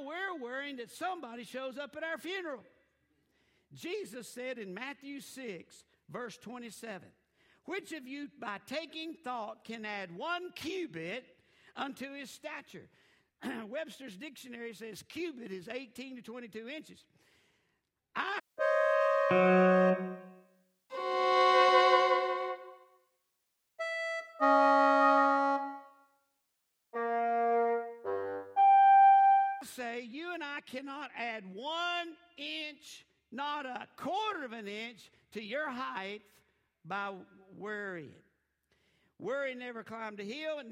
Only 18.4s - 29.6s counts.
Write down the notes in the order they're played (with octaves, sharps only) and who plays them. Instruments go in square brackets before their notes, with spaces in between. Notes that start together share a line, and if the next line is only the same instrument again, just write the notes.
[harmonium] C5 C#5 D#5
[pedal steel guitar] F#3
[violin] F#4 C5
[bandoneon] E5
[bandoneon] C#4 [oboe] D#5
[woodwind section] A#3
G2
G5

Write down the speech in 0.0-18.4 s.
we're worrying that somebody shows up at our funeral. Jesus said in Matthew 6, verse 27, which of you, by taking thought, can add one cubit unto his stature? Webster's dictionary says cubit is 18 to 22 inches. I